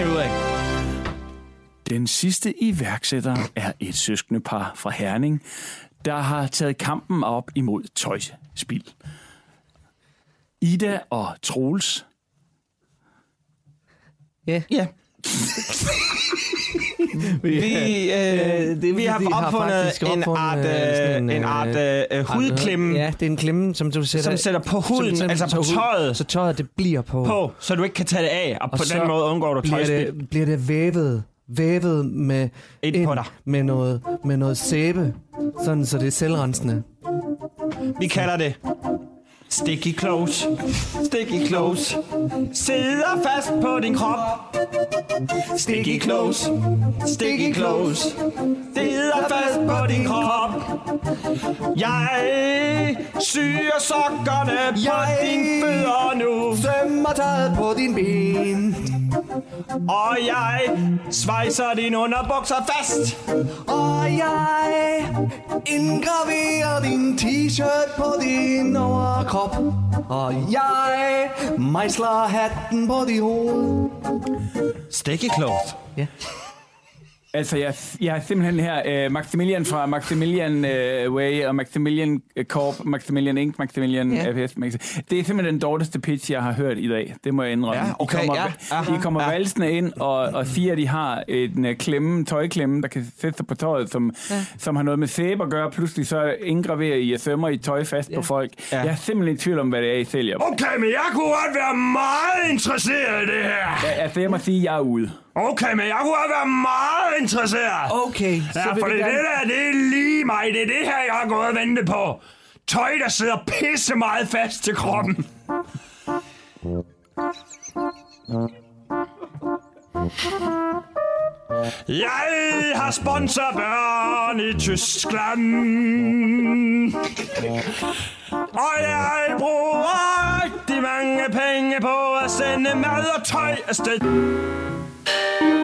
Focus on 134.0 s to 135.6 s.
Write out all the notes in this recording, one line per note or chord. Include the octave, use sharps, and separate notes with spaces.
E2 C#3 B3 G4
G4 A#4 D5
D#4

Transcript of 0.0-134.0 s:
vi ud af. Den sidste iværksætter er et søskende par fra Herning, der har taget kampen op imod tøjspil. Ida og Troels. Ja. Ja. vi, øh, det, vi har opfundet faktisk en art, øh, øh, sådan en art øh, hudklemme Ja, det er en klemme, som du sætter, Som sætter på huden, som altså på tøjet. Så tøjet, det bliver på. på, så du ikke kan tage det af, og, Og på den måde undgår du bliver det, bliver det vævet, vævet med, Ind dig. med, noget, med noget sæbe, sådan så det er selvrensende. Vi kalder det Sticky close. Sticky close. Sidder fast på din krop. Sticky close. Sticky close. Sidder fast på din krop. Jeg syr sokkerne på Jeg- dine fødder nu. Sømmer tøjet på din ben, Og jeg svejser dine underbukser fast. og jeg indgraverer din t-shirt på din overkrop. Og jeg mejsler hatten på dit hoved. Sticky close. Ja. Altså, jeg, jeg er simpelthen her uh, Maximilian fra Maximilian uh, Way og Maximilian øh, Corp, Maximilian Inc., Maximilian ja. FS. Maxi- Det er simpelthen den dårligste pitch, jeg har hørt i dag. Det må jeg indrømme. Ja, okay, I kommer, ja, aha, I kommer ja. valsende ind og, og siger, at de har en uh, klemme, tøjklemme, der kan sætte sig på tøjet, som, ja. som har noget med sæbe at gøre. Pludselig så indgraverer I og sømmer I tøj fast ja. på folk. Ja. Ja. Jeg er simpelthen i tvivl om, hvad det er, I sælger. Okay, men jeg kunne godt være meget interesseret i det her. Ja, altså, jeg må sige, at jeg er ude. Okay, men jeg kunne godt være meget interesseret. Okay, så Ja, for det, gerne... det der, det er lige mig. Det er det her, jeg har gået og ventet på. Tøj, der sidder pisse meget fast til kroppen. Jeg har sponsorbørn i Tyskland. Og jeg bruger rigtig mange penge på at sende mad og tøj afsted